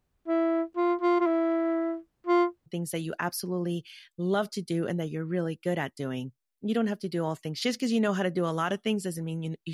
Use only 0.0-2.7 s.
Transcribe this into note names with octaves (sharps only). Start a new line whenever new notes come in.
E4
F4
F4
F4
E4
F4